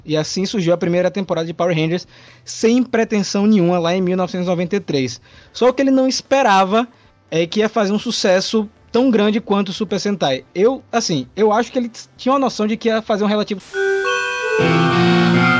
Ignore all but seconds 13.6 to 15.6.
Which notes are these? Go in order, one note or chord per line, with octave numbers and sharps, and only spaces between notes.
G4 F#6 G6
B4 C#6 E7 G7
A4
C3 E3 F4
A#2 F3 F#4
B2 C4 F6 C7